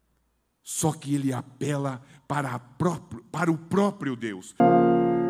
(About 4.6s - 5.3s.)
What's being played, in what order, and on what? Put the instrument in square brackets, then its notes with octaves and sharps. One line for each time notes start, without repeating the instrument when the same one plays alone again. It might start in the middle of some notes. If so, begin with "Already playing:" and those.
Already playing: [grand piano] C#3 F3 A#3 F5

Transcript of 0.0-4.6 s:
Só que ele apela para, próprio, para, o próprio Deus.